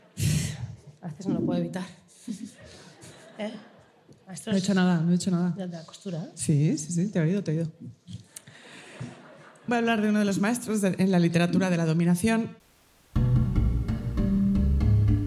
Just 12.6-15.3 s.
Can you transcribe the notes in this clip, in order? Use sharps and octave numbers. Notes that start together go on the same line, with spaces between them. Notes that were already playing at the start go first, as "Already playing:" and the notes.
B2
F#3
A#1
A#2
G3
C#2
G#2
D4